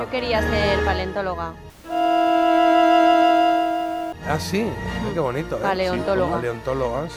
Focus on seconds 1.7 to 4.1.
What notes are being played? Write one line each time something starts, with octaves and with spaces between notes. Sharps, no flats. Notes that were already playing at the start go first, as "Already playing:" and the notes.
E4 F5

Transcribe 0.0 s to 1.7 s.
Yo quería ser paleontóloga.